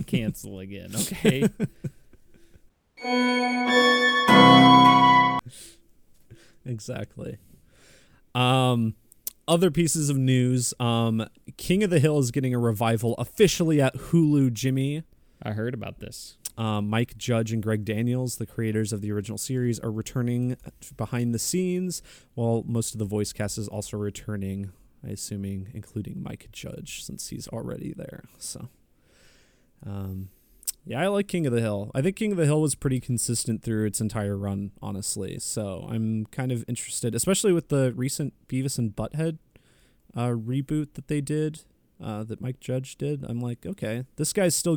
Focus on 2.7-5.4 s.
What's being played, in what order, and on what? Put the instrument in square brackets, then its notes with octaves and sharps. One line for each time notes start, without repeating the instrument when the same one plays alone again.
[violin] B3 C#7
[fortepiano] B3 [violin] C#6 A6
[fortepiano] C2 C3 E3 [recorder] B5 [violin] C#6
[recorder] B5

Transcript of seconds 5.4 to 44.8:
Exactly. Um, other pieces of news. Um, King of the Hill is getting a revival officially at Hulu. Jimmy, I heard about this. Um, Mike Judge, and Greg Daniels, the creators of the original series, are returning behind the scenes, while most of the voice cast is also returning. I assuming including Mike Judge since he's already there. So, um, yeah, I like King of the Hill. I think King of the Hill was pretty consistent through its entire run, honestly. So I'm kind of interested, especially with the recent Beavis and Butthead uh, reboot that they did, uh, that Mike Judge did. I'm like, okay, this guy's still